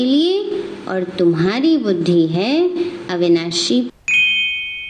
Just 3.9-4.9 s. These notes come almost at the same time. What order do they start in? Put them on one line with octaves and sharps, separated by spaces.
D#7 C#7 G7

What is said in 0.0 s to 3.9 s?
लिए और तुम्हारी बुद्धि है अविनाशी